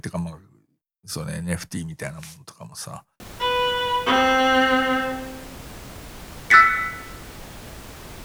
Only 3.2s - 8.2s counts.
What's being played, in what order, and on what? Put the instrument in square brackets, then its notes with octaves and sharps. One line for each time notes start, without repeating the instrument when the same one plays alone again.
[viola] B4
C4
[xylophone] E6 F#6 A6 B6 C#7